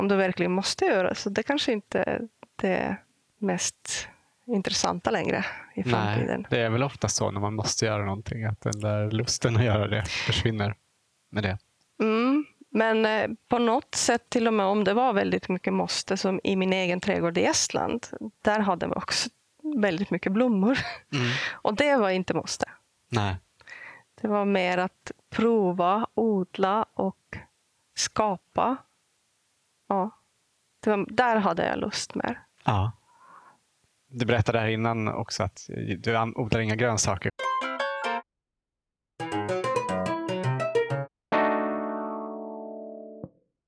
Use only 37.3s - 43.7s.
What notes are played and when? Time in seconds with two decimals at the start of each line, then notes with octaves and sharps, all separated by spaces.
37.39 C5 C6
37.61 C4 E4 F6
37.79 C#5 A5 F#6 G6
38.04 A#3 A4 A#4 C5
39.20 E3
39.32 G#2
39.49 F#3
39.64 C4
39.76 B4
39.89 F#2
40.06 E4
40.29 F#3
40.44 C3
40.60 E5
40.75 A#4
40.90 C#3
41.32 A3 D4 D#4 F#4 D#5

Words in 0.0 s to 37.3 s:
om du verkligen måste göra. Så det kanske inte är det mest intressanta längre i framtiden. Nej, det är väl ofta så när man måste göra någonting, att den där lusten att göra det försvinner med det. Mm, men eh, på något sätt, till och med om det var väldigt mycket måste, som i min egen trädgård i Estland, där hade vi också väldigt mycket blommor. Mm. Och det var inte måste. Nej. Det var mer att prova, odla och skapa. Ja, var, där hade jag lust mer. Ja. Du berättade här innan också att du odlar inga grönsaker